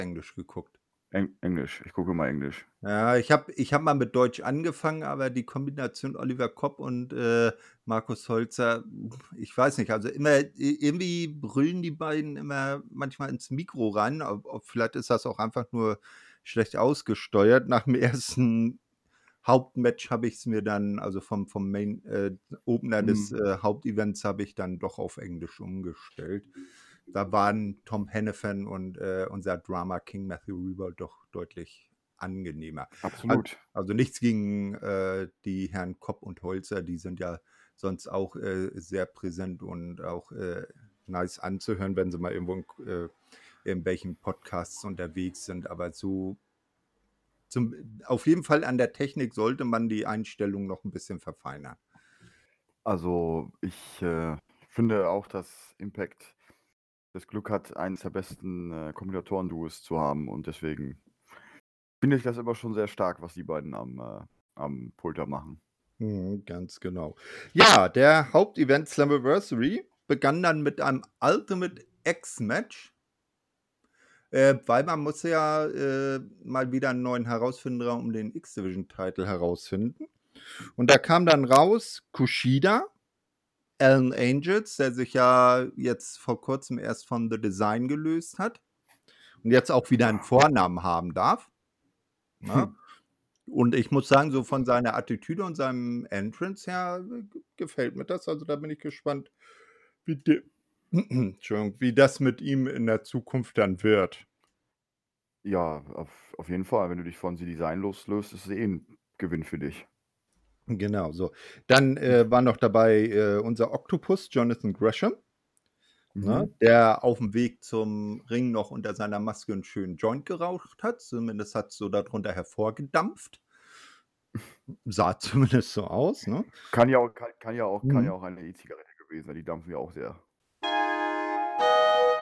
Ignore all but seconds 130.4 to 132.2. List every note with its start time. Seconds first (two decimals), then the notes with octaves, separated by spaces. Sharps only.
130.63 D#4 F4 G#4 G#5
131.60 B4 D#5 F#5